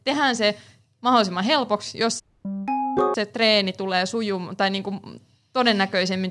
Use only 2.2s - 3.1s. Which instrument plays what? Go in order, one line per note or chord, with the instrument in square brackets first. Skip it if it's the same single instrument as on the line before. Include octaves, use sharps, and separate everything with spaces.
[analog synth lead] G3
[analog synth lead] C4 [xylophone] G#5
[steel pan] F#4 G#4 C#5 [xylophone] C5 C#6 D#6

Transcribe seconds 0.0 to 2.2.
tehdään se mahdollisimman helpoksi, jos